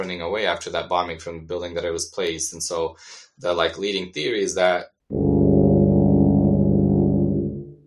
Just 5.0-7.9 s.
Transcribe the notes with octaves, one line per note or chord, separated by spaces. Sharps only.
G1 C#2